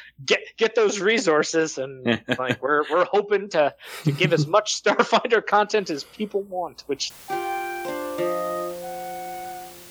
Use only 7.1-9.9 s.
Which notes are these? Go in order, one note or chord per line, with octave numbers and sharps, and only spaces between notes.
F4 G4 G5
D4 C5
F3 D#5
F#5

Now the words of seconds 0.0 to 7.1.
get get those resources, and like we're we're hoping to to give as much Starfinder content as people want, which